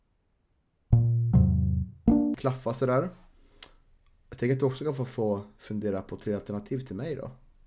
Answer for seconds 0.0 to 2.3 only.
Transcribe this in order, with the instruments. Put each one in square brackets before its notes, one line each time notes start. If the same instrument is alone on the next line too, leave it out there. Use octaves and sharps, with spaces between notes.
[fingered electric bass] A#2
E2 G#2 C3 F#3
A#3 B3 D4